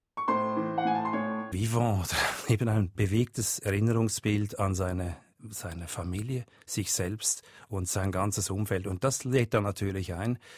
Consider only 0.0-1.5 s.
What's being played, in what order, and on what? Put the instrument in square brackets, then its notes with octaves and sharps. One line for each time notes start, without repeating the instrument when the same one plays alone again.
[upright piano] C#6
A2 C5 C6
E3
F#5
A2 G#5
A5
C6
A2 C#5 C#6